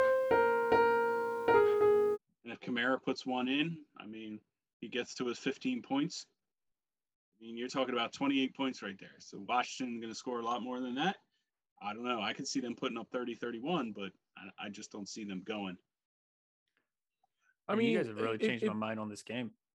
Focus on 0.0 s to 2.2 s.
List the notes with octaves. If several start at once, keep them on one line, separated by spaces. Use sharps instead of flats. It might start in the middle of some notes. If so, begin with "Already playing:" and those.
Already playing: C5
A#4
A#4
A#4
G#4
G#4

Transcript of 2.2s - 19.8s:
And if Kamara puts one in, I mean, he gets to his 15 points. I mean, you're talking about 28 points right there. So Washington going to score a lot more than that. I don't know. I could see them putting up 30, 31, but I, I just don't see them going. I mean, you guys have really it, changed it, my mind on this game.